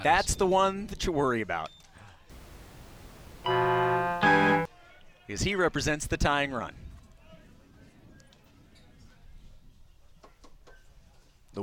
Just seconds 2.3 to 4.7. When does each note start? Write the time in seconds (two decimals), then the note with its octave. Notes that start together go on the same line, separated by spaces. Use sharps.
3.46 B2 F3 B5
4.23 G2 E3 G#3 G#4 G#5 G6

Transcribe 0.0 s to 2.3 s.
That's the one that you worry about.